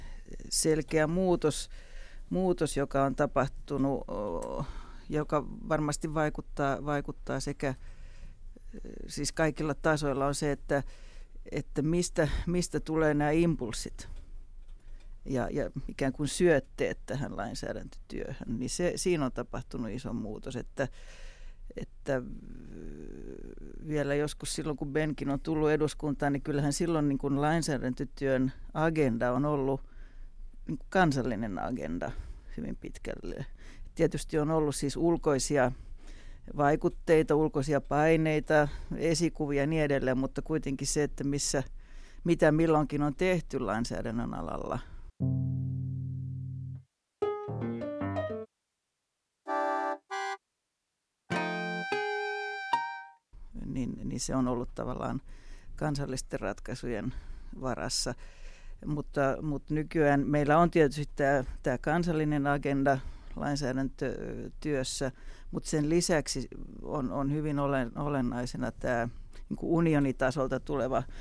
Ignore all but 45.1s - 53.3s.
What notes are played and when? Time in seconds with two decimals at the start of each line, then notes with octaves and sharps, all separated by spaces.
45.20 F#2 C3
47.22 G#4
47.48 D#1
47.61 A#2
47.81 D4
48.01 G2
48.16 D#5
48.30 A3
49.48 D4 E4 G4 D5
50.11 G4 G#5 B5 C6 D6 F#6
51.32 F3 A3 D#4 G5
51.92 G#4
52.73 A#5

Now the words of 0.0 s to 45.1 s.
selkeä muutos, muutos, joka on tapahtunut, joka varmasti vaikuttaa, vaikuttaa sekä siis kaikilla tasoilla on se, että, että mistä, mistä tulee nämä impulssit ja, ja ikään kuin syötteet tähän lainsäädäntötyöhön, niin se, siinä on tapahtunut iso muutos, että, että vielä joskus silloin, kun Benkin on tullut eduskuntaan, niin kyllähän silloin niin kuin lainsäädäntötyön agenda on ollut niin kuin kansallinen agenda hyvin pitkälle. Tietysti on ollut siis ulkoisia vaikutteita, ulkoisia paineita, esikuvia ja niin edelleen, mutta kuitenkin se, että missä, mitä milloinkin on tehty lainsäädännön alalla,